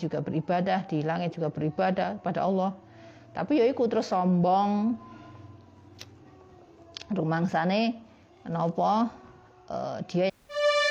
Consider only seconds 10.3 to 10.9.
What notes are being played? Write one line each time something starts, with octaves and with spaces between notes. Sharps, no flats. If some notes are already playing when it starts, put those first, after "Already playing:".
D5